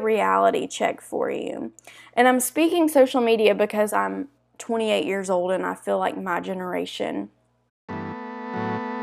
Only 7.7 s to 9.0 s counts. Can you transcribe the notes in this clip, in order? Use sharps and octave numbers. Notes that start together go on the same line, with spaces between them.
G2 E3 A3 B3
A2 F#3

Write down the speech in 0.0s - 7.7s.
reality check for you. And I'm speaking social media because I'm 28 years old and I feel like my generation